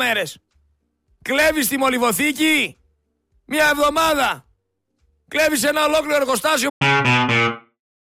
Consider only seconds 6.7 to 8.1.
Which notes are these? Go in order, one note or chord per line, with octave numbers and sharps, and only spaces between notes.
C#3
B2
A#2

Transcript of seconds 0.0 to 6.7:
μέρες. Κλέβεις τη μολυβοθήκη, μια εβδομάδα. Κλέβεις ένα ολόκληρο εργοστάσιο